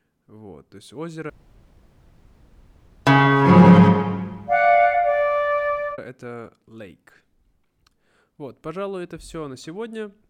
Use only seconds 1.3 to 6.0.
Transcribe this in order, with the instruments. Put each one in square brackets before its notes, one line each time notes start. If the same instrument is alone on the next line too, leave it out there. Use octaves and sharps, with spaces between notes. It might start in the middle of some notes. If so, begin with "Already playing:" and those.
[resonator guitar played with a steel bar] C#3
[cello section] G#2 F3 F#3
[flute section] D5 F5 F#5
D5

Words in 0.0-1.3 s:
Вот, то есть озеро